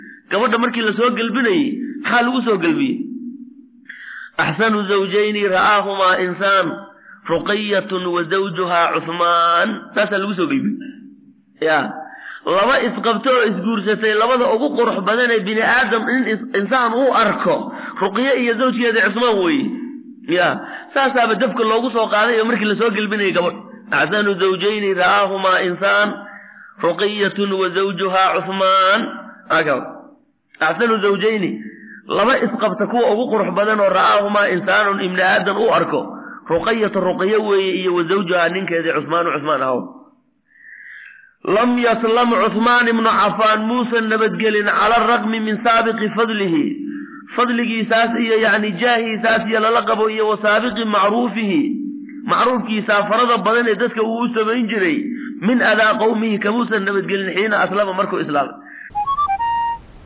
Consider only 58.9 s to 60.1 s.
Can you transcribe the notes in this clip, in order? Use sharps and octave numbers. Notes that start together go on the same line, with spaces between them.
G#5
C#6
D6
G5
A#5